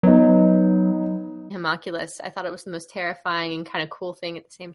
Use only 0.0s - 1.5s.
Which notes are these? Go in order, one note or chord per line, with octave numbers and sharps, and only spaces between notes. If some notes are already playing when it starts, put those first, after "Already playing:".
F#3 B3 D#4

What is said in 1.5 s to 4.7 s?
homunculus. I thought it was the most terrifying and kind of cool thing at the same